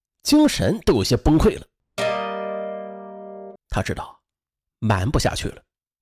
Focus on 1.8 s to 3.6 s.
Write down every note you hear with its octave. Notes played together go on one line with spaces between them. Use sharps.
G3 A#3 D5 D#5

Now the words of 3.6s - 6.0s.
他知道瞒不下去了，